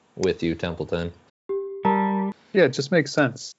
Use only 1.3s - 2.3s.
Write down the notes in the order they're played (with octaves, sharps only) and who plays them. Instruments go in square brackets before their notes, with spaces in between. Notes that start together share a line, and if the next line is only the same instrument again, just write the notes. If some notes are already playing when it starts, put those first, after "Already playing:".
[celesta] G4
[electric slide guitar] G3 [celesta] A#4 A5 A#5